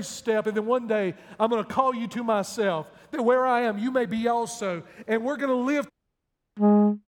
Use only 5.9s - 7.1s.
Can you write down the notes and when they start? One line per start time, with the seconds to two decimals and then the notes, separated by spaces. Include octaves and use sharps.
6.60 G#3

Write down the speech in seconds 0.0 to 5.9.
step. And then one day, I'm going to call you to myself that where I am, you may be also. And we're going to live